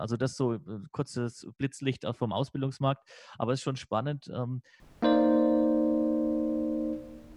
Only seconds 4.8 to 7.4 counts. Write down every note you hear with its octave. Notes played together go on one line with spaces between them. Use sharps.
A#3 D#4 C5 D5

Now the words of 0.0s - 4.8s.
Also das so äh, kurzes Blitzlicht vom Ausbildungsmarkt. Aber es ist schon spannend, ähm,